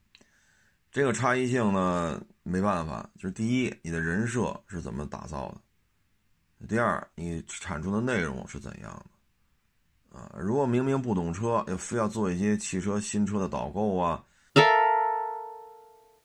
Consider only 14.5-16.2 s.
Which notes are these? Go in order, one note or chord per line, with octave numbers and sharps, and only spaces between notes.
A4 A#4 E5 F5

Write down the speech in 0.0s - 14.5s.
这个差异性呢没办法，就是第一，你的人设是怎么打造的；第二，你产出的内容是怎样的，啊，如果明明不懂车，又非要做一些汽车新车的导购啊，